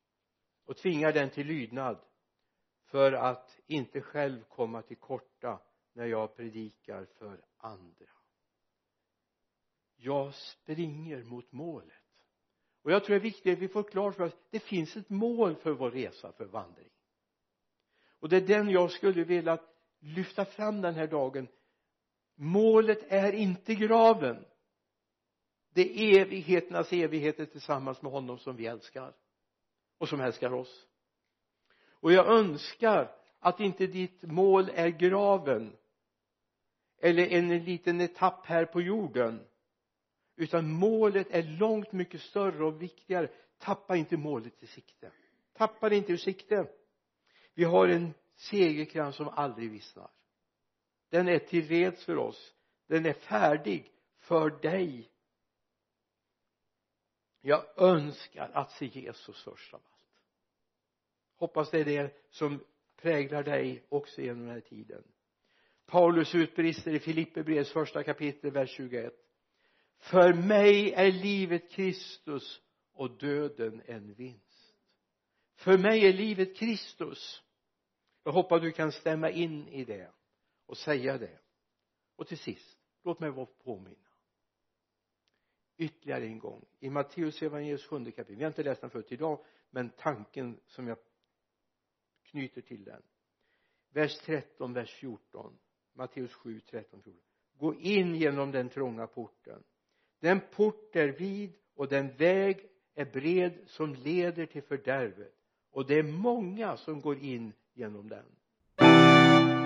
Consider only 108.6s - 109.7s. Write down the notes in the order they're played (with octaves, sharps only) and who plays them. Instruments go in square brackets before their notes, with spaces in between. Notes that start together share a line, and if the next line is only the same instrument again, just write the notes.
[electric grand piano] C3 E3 D#7 [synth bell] E4 A5 [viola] D5 [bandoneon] F#5 D6